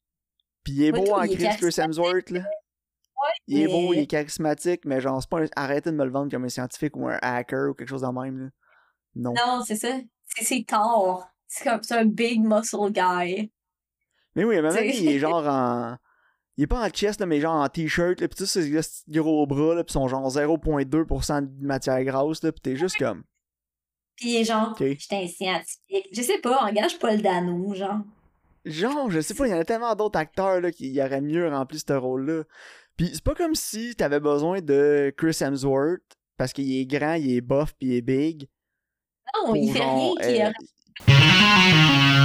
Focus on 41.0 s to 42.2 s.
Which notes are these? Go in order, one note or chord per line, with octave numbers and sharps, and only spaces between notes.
C#3
D#3
F#3
G#3
F#3
D#3
C#3